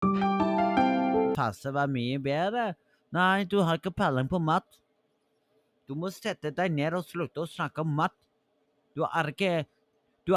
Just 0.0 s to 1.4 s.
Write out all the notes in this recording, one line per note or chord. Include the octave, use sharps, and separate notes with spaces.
G3 D6
G5
E4 A5
F5
C4 G5
A4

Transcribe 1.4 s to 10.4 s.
farse var mye bedre Nei, du har ikke peiling på mat. Du må sette deg ned og slutte å snakke om mat. Du er ikke, du